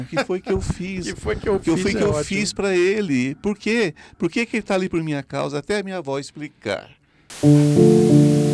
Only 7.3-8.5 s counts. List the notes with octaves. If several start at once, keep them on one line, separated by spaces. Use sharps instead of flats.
D3
F3 A3
D3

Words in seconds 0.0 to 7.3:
O que foi que eu fiz? O que foi que eu que fiz? O que, que é eu ótimo. fiz para ele? Por quê? Por que, que ele está ali por minha causa? Até a minha avó explicar